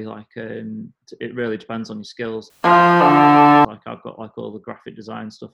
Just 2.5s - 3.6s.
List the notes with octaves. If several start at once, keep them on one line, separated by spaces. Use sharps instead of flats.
F3
D3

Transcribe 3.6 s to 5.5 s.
Like I've got like all the graphic design stuff.